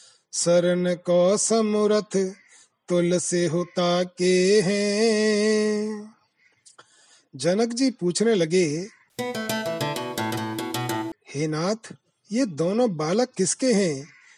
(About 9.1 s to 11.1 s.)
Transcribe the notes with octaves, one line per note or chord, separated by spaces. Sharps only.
B3
A3
A3
E3
D3
B2
A2
B2
A2
B2
B2
A2